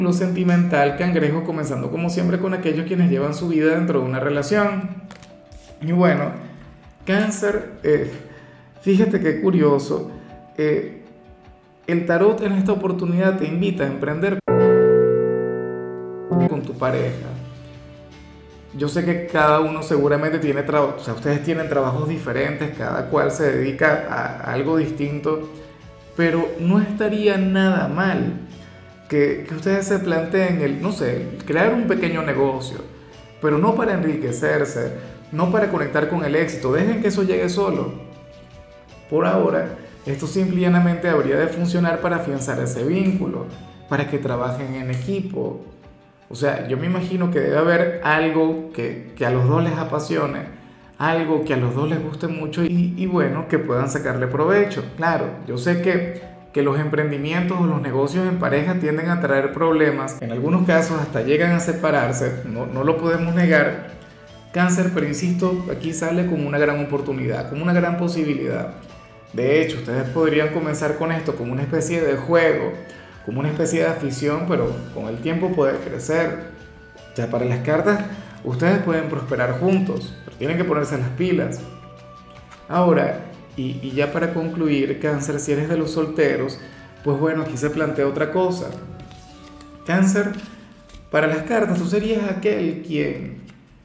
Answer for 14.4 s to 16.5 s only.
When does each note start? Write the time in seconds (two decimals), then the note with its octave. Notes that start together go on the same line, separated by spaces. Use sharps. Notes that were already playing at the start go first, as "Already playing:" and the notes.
14.48 B2 F#3 A4 B4
16.30 C3 F3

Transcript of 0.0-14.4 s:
lo sentimental, cangrejo, comenzando como siempre con aquellos quienes llevan su vida dentro de una relación. Y bueno, cáncer, eh, fíjate qué curioso, eh, el tarot en esta oportunidad te invita a emprender